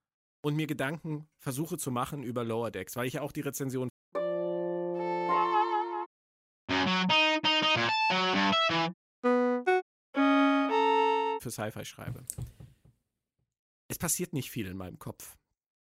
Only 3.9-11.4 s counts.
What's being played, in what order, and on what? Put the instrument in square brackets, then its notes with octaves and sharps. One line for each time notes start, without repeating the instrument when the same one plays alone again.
[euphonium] F3 [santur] D5
[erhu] A4
[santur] F4 A#5 C#6
[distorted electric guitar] F#2
F#3
D#4
D#4
D#4
A#2
A5
F#3
G2
E5
E3
[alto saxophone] B3
F#4
[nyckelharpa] C#4 D#5
A4 A#5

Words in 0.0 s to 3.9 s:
und mir Gedanken versuche zu machen über Lower Decks, weil ich ja auch die Rezension